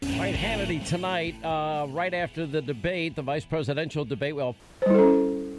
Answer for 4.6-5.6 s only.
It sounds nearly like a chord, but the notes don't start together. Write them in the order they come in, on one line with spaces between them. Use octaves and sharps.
C5 G3 E4 A4 C#4